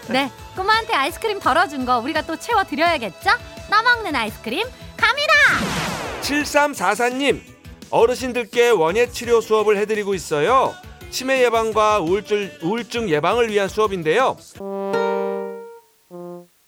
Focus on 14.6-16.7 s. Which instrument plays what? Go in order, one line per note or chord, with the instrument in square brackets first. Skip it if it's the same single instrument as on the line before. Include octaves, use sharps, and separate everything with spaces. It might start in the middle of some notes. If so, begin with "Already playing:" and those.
Already playing: [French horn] G3
[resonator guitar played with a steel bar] A#4
[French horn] F3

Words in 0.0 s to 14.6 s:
네, 꼬마한테 아이스크림 덜어준 거 우리가 또 채워드려야겠죠? 떠먹는 아이스크림 갑니다! 7344님 어르신들께 원예 치료 수업을 해드리고 있어요. 치매 예방과 우울증, 우울증 예방을 위한 수업인데요.